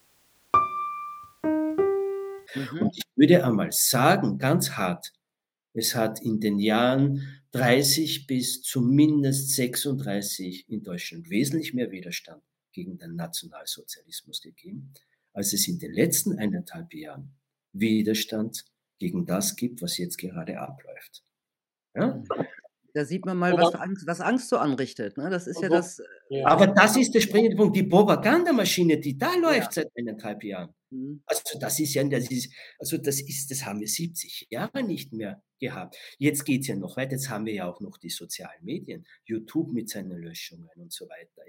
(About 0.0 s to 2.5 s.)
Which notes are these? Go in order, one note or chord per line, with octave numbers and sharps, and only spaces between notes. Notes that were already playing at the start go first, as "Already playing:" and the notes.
D6
D#4
G4